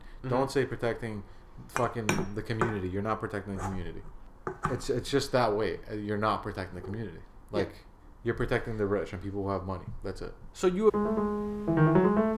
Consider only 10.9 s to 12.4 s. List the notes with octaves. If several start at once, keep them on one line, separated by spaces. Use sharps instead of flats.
G#3
A3
G#3
E3
D#3
E3
F#3
G#3
A3